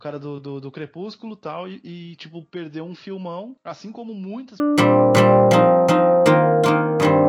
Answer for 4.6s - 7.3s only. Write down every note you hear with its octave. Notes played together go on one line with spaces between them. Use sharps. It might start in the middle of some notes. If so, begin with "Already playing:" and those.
Already playing: D4
A#2 G3 C4
A#2 G3 C4
F3 C4 D#4
F3 C4 D#4
D#3 A#3 F4
D#3 A#3 F4
G2 D#3 G3 C4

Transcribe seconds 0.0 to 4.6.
cara do, do, do Crepúsculo tal, e, e, tipo, perdeu um filmão, assim como muitas